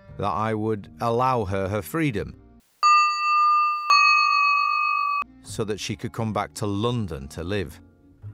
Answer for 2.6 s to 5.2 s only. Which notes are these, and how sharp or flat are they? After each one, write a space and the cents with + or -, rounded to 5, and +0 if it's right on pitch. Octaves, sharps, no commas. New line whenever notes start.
D6 +45
D6 -30